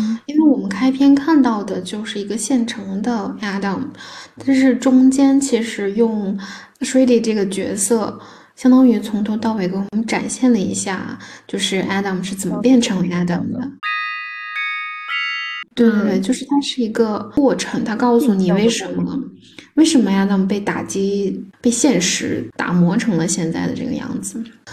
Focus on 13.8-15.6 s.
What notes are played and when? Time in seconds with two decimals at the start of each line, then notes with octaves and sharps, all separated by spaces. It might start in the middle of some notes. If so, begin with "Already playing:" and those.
13.83 D#6 G#6 A#6 B6 D#7
14.56 G#6 C#7 D#7
15.08 E6 F6 B6 C#7 F7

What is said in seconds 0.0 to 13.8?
因为我们开篇看到的就是一个现成的 Adam，但是中间其实用 Shady 这个角色，相当于从头到尾给我们展现了一下，就是 Adam 是怎么变成 Adam 的。